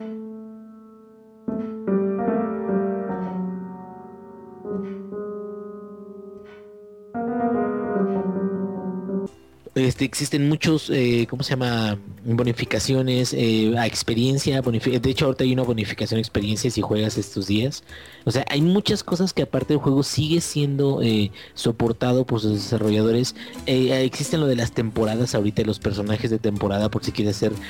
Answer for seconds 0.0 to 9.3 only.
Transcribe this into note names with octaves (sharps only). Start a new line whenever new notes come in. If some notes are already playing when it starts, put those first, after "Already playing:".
Already playing: A3
A3
G3
A#3
A3
G3
F#3
F#3
G#3
G3
G#3
A#3
B3
A#3
G#3
G#3
G3
F#3
G3
G3
F#3
G3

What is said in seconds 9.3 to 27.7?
Este, existen muchos, eh, ¿cómo se llama? Bonificaciones eh, a experiencia. de hecho, ahorita hay una bonificación a experiencia si juegas estos días. O sea, hay muchas cosas que aparte del juego sigue siendo eh, soportado por sus desarrolladores. Eh, existen lo de las temporadas ahorita, los personajes de temporada, por si quieres hacer